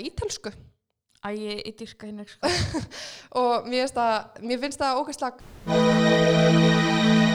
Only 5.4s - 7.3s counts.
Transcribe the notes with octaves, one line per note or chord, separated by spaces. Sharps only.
E3 A3 B4 D#5 G5 A#6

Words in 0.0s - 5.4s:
ítelsku að ég, dyrka henni sko. og mér það, mér finnst það ógæslega